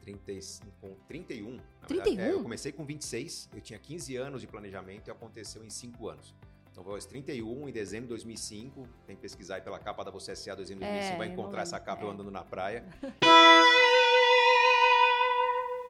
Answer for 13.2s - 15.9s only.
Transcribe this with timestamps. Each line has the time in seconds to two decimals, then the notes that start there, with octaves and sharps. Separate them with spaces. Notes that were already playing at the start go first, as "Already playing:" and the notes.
13.23 E4 B4
13.80 A#5